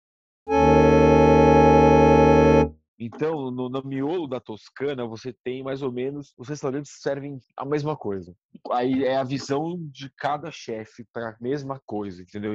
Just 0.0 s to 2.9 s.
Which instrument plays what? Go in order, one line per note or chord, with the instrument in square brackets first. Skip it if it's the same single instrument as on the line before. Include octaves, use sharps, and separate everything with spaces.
[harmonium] D#2 C#4 A4 G#5